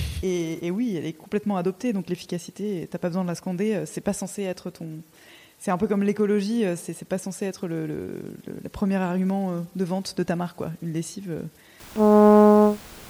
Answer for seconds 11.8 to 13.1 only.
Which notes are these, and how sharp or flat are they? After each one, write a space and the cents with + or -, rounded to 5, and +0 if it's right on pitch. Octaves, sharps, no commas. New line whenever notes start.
G#3 +20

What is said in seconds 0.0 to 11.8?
Et, oui, elle est complètement adoptée, donc l'efficacité, t'as pas besoin de la scander. C'est pas censé être ton c'est un peu comme l'écologie, euh, c'est pas censé être le, le, premier argument euh, de vente de ta marque. Quoi. Une lessive, euh,